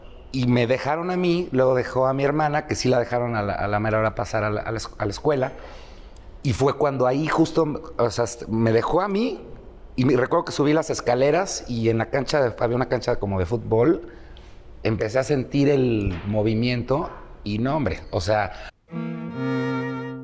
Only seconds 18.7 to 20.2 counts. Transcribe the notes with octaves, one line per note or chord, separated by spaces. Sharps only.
E3 A#3
C3 A#4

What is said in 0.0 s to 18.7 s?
y me dejaron a mí, luego dejó a mi hermana, que sí la dejaron a la, a la mera hora pasar a la, a la a la escuela. Y fue cuando ahí justo, o sea, me dejó a mí y me recuerdo que subí las escaleras y en la cancha, de- había una cancha como de fútbol, empecé a sentir el movimiento y no, hombre, o sea,